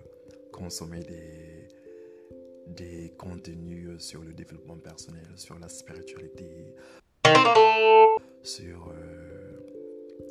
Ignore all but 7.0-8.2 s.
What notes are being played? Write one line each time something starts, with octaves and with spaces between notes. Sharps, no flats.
D#3
C4
A#3
A3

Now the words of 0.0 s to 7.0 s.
consommer des des contenus sur le développement personnel, sur la spiritualité,